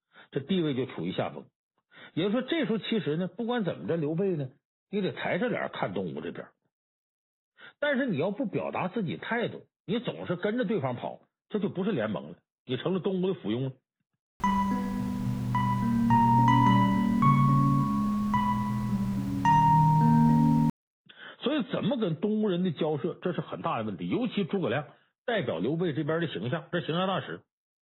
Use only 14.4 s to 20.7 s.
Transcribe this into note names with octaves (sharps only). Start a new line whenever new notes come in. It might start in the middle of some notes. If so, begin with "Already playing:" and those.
G3 B5
B3
B2
B2
G3 B5
A#3
B2 A#5
C#4
B5
G3 B5
A#3
C#3 C#6
C#4
G#3
B3
B2 B5
B2
G3
C#4
D#3 A#5
D#3
A#3
C#4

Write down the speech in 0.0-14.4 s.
这地位就处于下风。也就是说，这时候其实呢，不管怎么着，刘备呢，你得抬着脸看东吴这边。但是你要不表达自己态度，你总是跟着对方跑，这就不是联盟了，你成了东吴的附庸了。